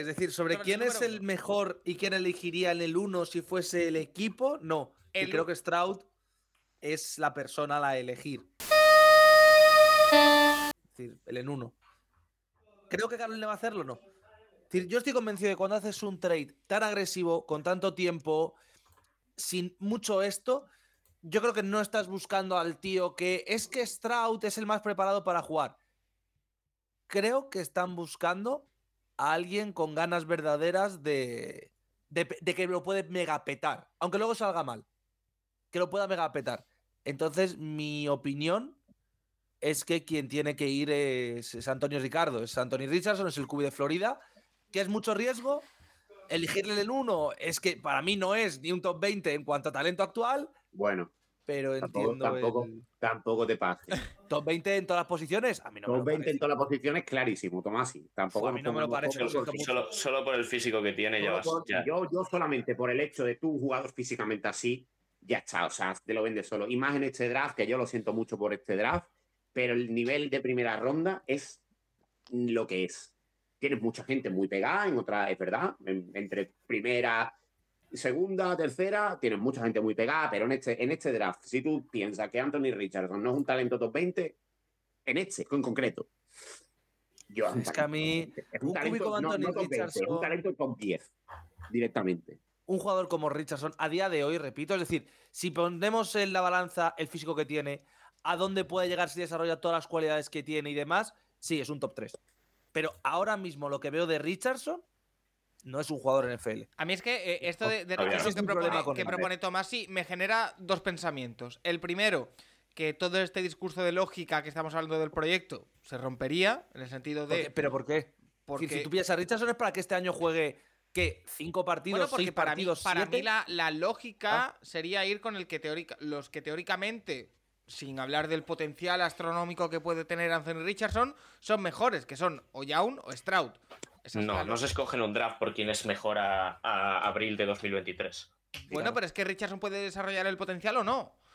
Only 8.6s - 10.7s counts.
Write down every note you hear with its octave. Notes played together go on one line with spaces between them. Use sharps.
D#5
D4